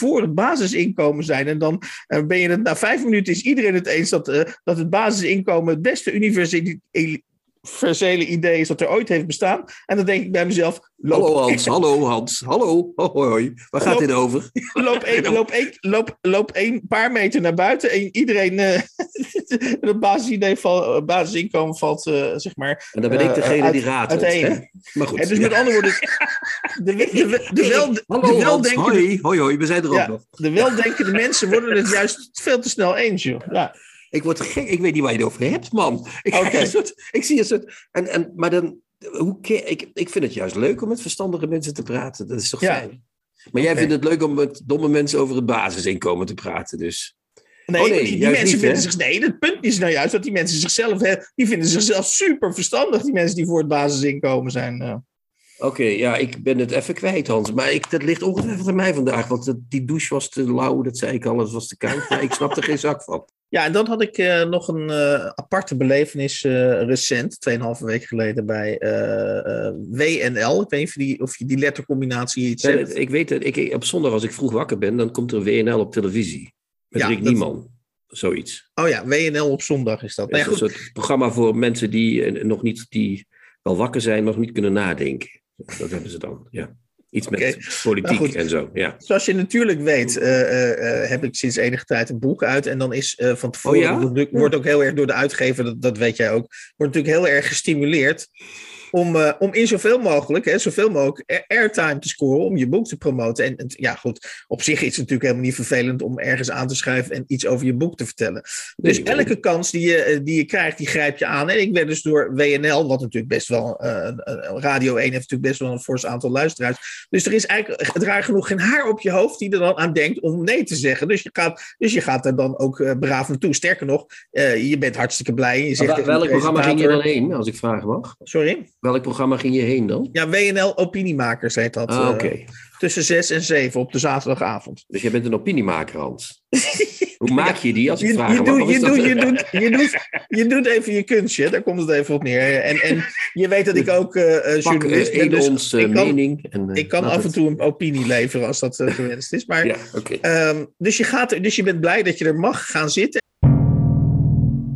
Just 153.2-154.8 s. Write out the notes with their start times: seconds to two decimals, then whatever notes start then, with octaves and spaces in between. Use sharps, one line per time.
153.43 D#1 C#3 A#3